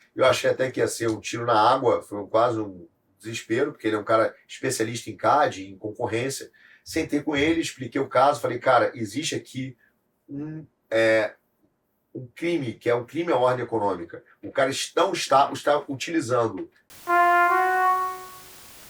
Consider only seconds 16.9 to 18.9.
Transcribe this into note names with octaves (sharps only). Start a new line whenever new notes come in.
F4
F#4